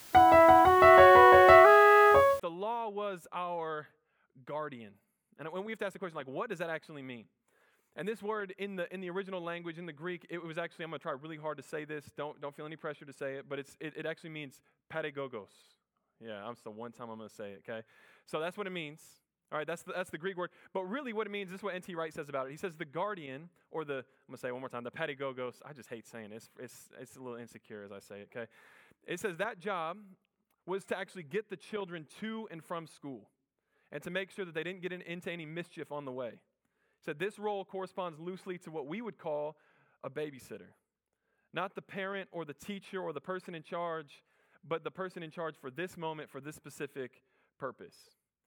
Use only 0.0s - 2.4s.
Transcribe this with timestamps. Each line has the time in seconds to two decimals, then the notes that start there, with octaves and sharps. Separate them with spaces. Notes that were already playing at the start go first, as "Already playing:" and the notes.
0.15 E4 F#5
0.32 E5
0.49 F#5
0.65 F#4 F#5
0.82 E5
0.98 C#5
1.15 B4
1.32 C#5
1.48 E5
1.65 G#4
2.14 C#5